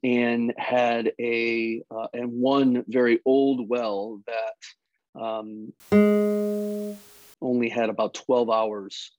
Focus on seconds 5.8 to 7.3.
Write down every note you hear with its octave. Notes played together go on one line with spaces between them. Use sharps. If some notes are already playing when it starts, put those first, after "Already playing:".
G#3